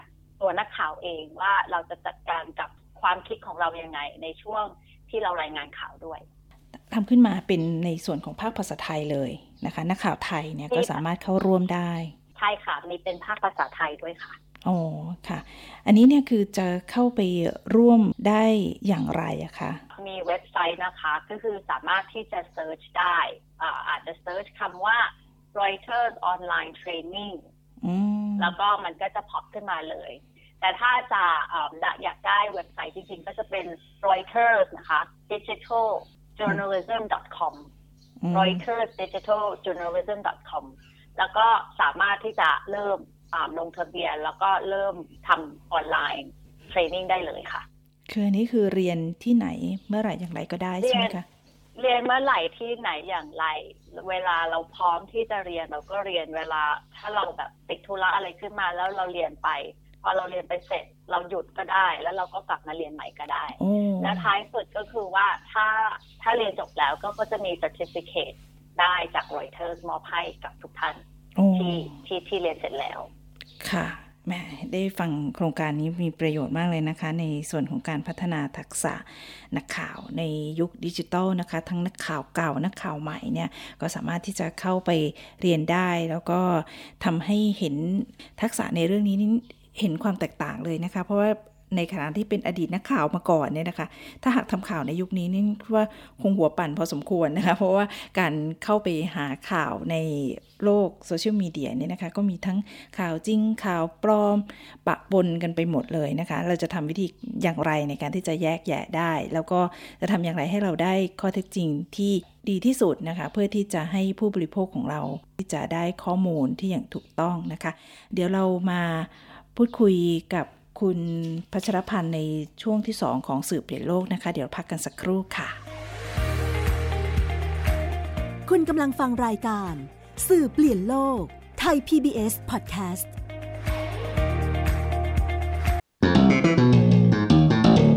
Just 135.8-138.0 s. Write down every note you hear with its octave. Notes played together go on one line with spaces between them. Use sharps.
F2
C2
C3
E3
B2
A#1
A#1
G#2
D#2
A2
A1
D1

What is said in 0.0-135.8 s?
ตัวนักข่าวเองว่าเราจะจัดการกับความคิดของเรายังไง ในช่วงที่เรารายงานข่าวด้วยทำขึ้นมาเป็นในส่วนของภาคภาษาไทยเลยนะคะ นักข่าวไทยเนี่ยก็สามารถเข้าร่วมได้ใช่ค่ะ มีเป็นภาคภาษาไทยด้วยค่ะอ๋อค่ะอันนี้เนี่ยคือจะเข้าไปร่วมได้อย่างไรอะคะ มีเว็บไซต์นะคะก็คือสามารถที่จะ search ได้ อาจจะ search คำว่า Reuters Online Training แล้วก็มันก็จะพอปขึ้นมาเลยแต่ถ้าจะอยากได้เว็บไซต์จริงๆ ก็จะเป็น Reuters นะคะ digital journalism com Reuters digital journalism com แล้วก็สามารถที่จะเริ่มลงทะเบียน แล้วก็เริ่มทำออนไลน์เทรนนิ่งได้เลยค่ะคืออันนี้คือเรียนที่ไหนเมื่อไหร่อย่างไรก็ได้ใช่ไหมคะเรียนเมื่อไหร่ที่ไหนอย่างไรเวลาเราพร้อมที่จะเรียนเราก็เรียนเวลาถ้าเราแบบติดธุระอะไรขึ้นมาแล้วเราเรียนไปพอเราเรียนไปเสร็จเราหยุดก็ได้ แล้วเราก็กลับมาเรียนใหม่ก็ได้และท้ายสุดก็คือว่าถ้า ถ้าเรียนจบแล้วก็ก็จะมี certificate ได้จากรอยเทอร์มอบให้กับทุกท่านที่ที่ที่เรียนเสร็จแล้วค่ะแหมได้ฟังโครงการนี้มีประโยชน์มากเลยนะคะ ในส่วนของการพัฒนาทักษะนักข่าวในยุคดิจิตอลนะคะ ทั้งนักข่าวเก่านักข่าวใหม่เนี่ยก็สามารถที่จะเข้าไปเรียนได้ แล้วก็ทำให้เห็นทักษะในเรื่องนี้เห็นความแตกต่างเลยนะคะ เพราะว่าในขณะที่เป็นอดีตนักข่าวมาก่อนเนี่ยนะคะถ้าหากทำข่าวในยุคนี้นี่ว่าคงหัวปั่นพอสมควรนะคะ เพราะว่าการเข้าไปหาข่าวในโลกโซเชียลมีเดียเนี่ยนะคะ ก็มีทั้งข่าวจริงข่าวปลอมปะปนกันไปหมดเลยนะคะ เราจะทำวิธีอย่างไรในการที่จะแยกแยะได้ แล้วก็จะทำอย่างไรให้เราได้ข้อเท็จจริงที่ดีที่สุดนะคะ เพื่อที่จะให้ผู้บริโภคของเราที่จะได้ข้อมูลที่อย่างถูกต้องนะคะเดี๋ยวเรามาพูดคุยกับคุณพัชรพันธ์ในช่วงที่สองของสื่อเปลี่ยนโลกนะคะ เดี๋ยวพักกันสักครู่ค่ะคุณกำลังฟังรายการสื่อเปลี่ยนโลก ไทย PBS Podcast